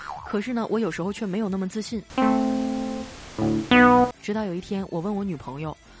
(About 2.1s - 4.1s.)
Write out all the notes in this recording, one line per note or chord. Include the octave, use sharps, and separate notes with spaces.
A3 C4
D2 A2
B1 B3 D#5